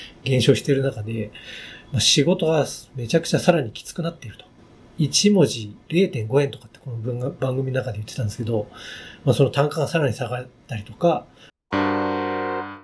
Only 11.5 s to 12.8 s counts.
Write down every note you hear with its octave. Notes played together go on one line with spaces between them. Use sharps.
G2 D4 F#4 A#4 C5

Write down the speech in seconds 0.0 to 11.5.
減少している中で、まあ、仕事がめちゃくちゃさらにきつくなっていると。1文字0.5円とか 番組の中で言ってたんですけど、まあ、その単価がさらに下がったりとか、